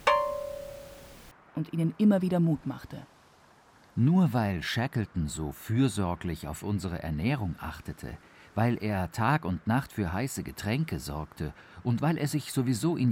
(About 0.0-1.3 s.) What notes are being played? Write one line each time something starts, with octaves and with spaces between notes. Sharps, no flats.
C#5 D5 A#5 C6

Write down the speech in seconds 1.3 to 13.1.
und ihnen immer wieder Mut machte. Nur weil Shackleton so fürsorglich auf unsere Ernährung achtete, weil er Tag und Nacht für heiße Getränke sorgte und weil er sich sowieso in